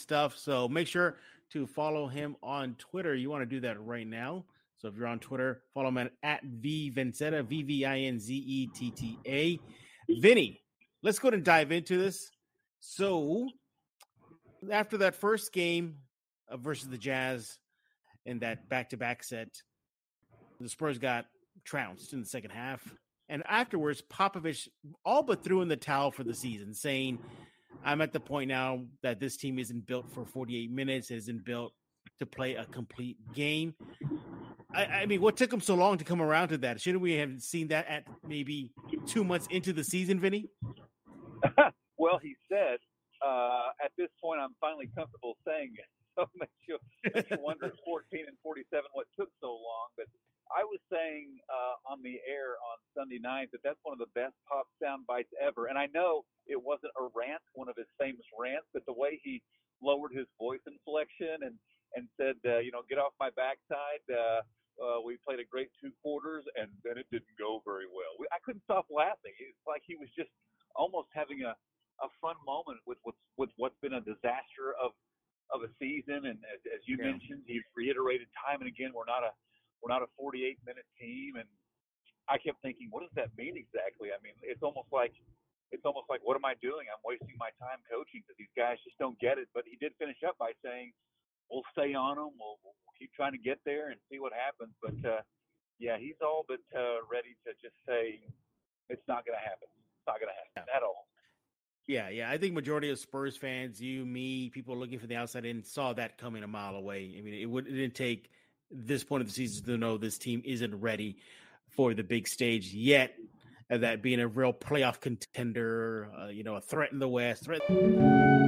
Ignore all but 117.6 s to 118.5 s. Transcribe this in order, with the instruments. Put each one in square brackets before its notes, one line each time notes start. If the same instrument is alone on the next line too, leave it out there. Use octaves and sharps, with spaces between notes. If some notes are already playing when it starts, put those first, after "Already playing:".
Already playing: [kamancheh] D5
[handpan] F#3
A3
[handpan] C#3 [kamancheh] F#5
[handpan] C#3